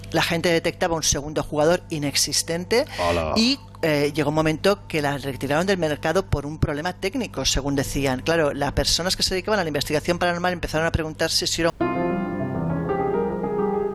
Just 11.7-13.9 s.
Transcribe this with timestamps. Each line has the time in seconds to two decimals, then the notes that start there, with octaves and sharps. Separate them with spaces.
11.80 C2 F4
11.95 F3
12.10 G3
12.25 G2
12.40 C3
12.54 E2
12.70 C#2 C#4
12.84 F3 G4
12.99 C#2 G#4
13.13 G3 A#4
13.28 F3 A#4
13.43 C#2 G#4
13.58 G3 G4
13.74 G#4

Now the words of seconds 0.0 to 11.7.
la gente detectaba un segundo jugador inexistente Hola. y eh, llegó un momento que la retiraron del mercado por un problema técnico, según decían. Claro, las personas que se dedicaban a la investigación paranormal empezaron a preguntarse si era